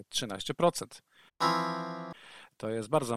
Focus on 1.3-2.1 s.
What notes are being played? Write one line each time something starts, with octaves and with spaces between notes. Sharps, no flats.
E3 F3 C4 E4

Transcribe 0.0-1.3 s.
13%.